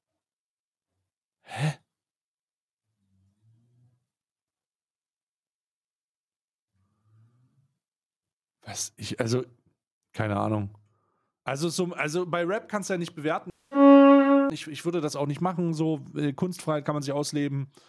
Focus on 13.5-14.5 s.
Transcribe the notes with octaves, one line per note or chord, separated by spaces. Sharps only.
C#4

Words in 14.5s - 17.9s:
Ich, ich würde das auch nicht machen. So äh, Kunstfreiheit kann man sich ausleben.